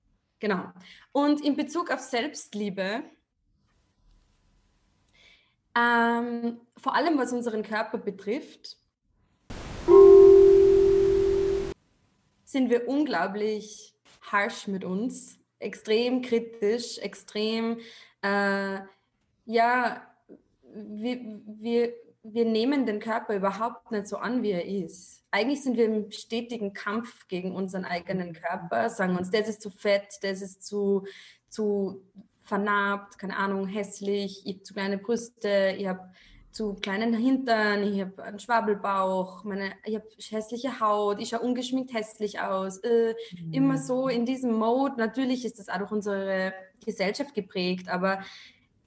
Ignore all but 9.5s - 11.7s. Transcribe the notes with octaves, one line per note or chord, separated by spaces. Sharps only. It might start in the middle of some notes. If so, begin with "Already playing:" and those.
F4 G4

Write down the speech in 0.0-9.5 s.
genau. Und in Bezug auf Selbstliebe, ähm, vor allem was unseren Körper betrifft,